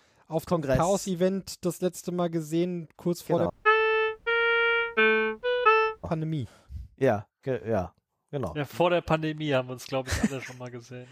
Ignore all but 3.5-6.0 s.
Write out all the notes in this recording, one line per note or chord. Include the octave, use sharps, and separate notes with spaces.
A4
A#4
A3
B4
A4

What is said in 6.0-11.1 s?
der Pandemie. ja, ge ja, genau. Ja, vor der Pandemie haben wir uns, glaube ich, alle schon mal gesehen.